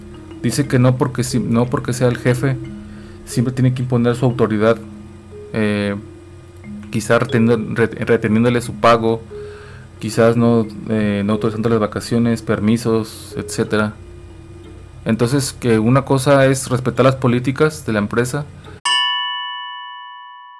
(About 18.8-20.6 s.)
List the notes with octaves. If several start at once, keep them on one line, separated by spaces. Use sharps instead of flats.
B5 C#6 A6 C#7 F7 F#7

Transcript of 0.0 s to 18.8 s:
Dice que no porque, no porque sea el jefe, siempre tiene que imponer su autoridad, eh, quizás reteniéndole su pago, quizás no, eh, no autorizando las vacaciones, permisos, etcétera. Entonces que una cosa es respetar las políticas de la empresa